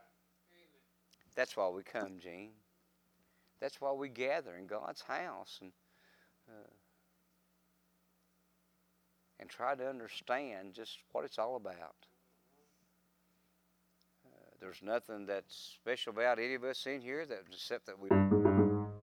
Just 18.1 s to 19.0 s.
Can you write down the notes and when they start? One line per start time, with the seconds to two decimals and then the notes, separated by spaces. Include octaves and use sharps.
18.11 G2
18.31 G#2
18.45 G2
18.57 G#2